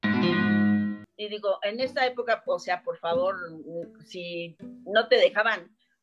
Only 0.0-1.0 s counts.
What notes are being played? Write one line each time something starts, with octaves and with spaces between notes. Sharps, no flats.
G#2
B2
F3
G#2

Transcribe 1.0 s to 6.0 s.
Y digo, en esa época, o sea, por favor, si no te dejaban,